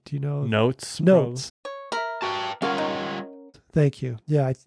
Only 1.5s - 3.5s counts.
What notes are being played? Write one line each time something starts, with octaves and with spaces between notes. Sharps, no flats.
C#5
A#4 E5 B5
F#4 B4 G5 A5
G3 C#4 F4 A#4 C#5 F5 F#5
D#4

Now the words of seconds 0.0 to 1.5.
Do you know? Notes. Notes.